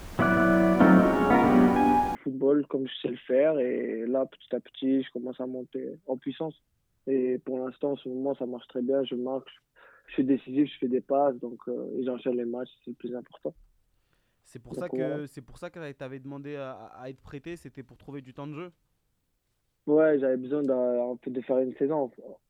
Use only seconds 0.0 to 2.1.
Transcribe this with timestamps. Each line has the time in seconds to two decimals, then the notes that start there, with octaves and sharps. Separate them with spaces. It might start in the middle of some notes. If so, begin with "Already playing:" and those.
0.19 F#3 B3 E4 D5 F#6
0.80 F#3 A3 C4 D#4 F4
1.03 G#3 C#4 C#5
1.30 B3 F4 A#4
1.44 F#3 B3 D4 G4
1.76 G#5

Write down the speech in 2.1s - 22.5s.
football comme je sais le faire. Et là, petit à petit, je commence à monter en puissance. Et pour l'instant, en ce moment, ça marche très bien. Je marque, je suis décisif, je fais des passes. Donc, euh, et j'enchaîne les matchs, c'est le plus important. C'est pour, Donc, ça que, c'est pour ça que t'avais demandé à, à être prêté, c'était pour trouver du temps de jeu Ouais, j'avais besoin d'un de faire une saison.